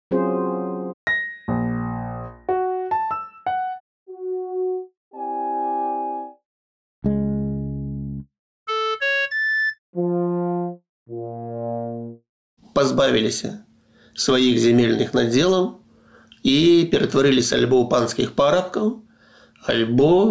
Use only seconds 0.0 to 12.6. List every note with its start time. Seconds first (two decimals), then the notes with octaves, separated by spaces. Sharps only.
0.11 F#3 C4 C#4 F4 G#4 C5
1.07 A#6
1.48 A#1
2.49 F#4
2.91 A5
3.11 E6
3.46 F#5
4.09 F#4
5.14 C4 E4 G4 D5 G5 G#5
7.04 C#2 G#3
8.67 A4
9.01 C#5
9.31 A6
9.96 F3
11.10 A#2